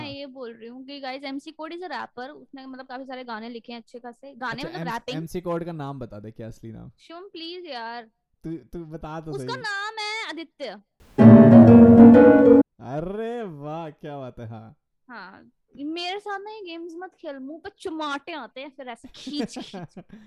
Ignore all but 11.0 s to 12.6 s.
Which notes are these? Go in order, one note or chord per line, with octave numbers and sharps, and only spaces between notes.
A#2 D3 E3 A3 G4 G#4
A2 A#3 C#5 D#5 F#5
F#2 A#3 B3
A#3 C#4 D4 A#4
C#4 D4 B4 D#5
A#4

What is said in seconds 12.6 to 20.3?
अरे वाह क्या बात है। हाँ। हाँ मेरे साथ ना ये गेम्स मत खेल मुँह पे चुमाटे आते हैं फिर ऐसे खींच खींच